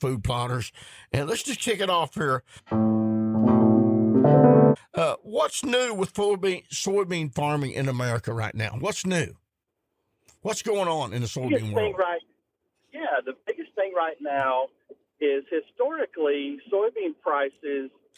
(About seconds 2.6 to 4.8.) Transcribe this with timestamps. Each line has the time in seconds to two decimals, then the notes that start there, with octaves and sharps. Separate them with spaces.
2.71 A2
3.34 A2
3.43 B2
3.47 A2
3.61 A2
3.75 B2
4.14 C3
4.24 D3
4.34 C4
4.44 B3
4.54 A3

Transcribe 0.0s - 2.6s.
food plotters, and let's just kick it off here.